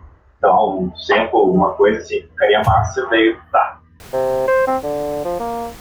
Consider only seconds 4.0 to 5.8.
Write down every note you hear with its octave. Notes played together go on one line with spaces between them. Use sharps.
C3
C5
C4
D3
F3
A#3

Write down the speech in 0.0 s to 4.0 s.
então, um sample, alguma coisa assim, ficaria massa, daí tá.